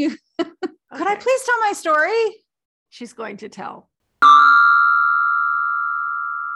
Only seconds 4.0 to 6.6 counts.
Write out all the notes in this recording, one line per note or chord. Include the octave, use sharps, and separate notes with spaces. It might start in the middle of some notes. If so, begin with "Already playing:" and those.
D6 E6 F6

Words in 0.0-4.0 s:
You could okay. I please tell my story? She's going to tell.